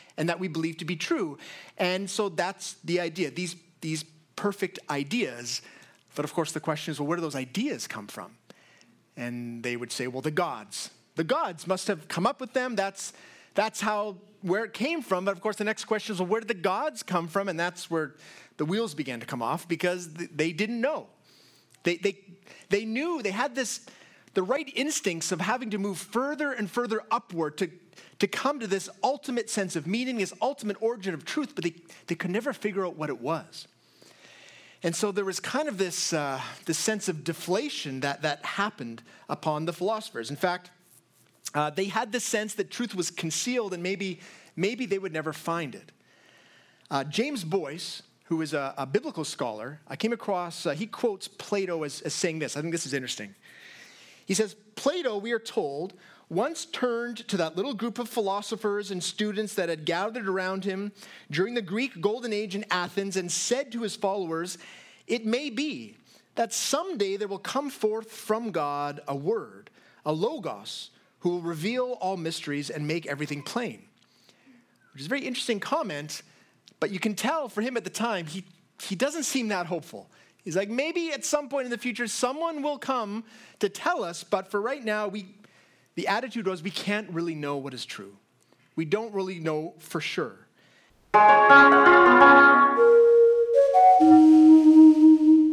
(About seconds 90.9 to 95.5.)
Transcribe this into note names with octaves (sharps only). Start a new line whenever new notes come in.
G#3
C#5
C#4
F#5
F4
B3
C#4
A#4
C#5
F#5
D#4